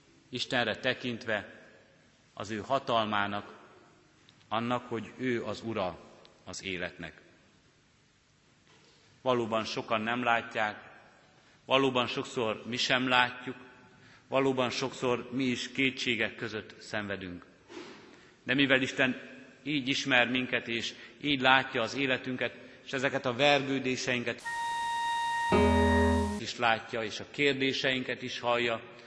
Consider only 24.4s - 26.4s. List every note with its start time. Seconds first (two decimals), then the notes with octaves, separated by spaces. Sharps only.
24.46 A#5
25.52 E2 G#3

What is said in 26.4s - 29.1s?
is látja, és a kérdéseinket is hallja,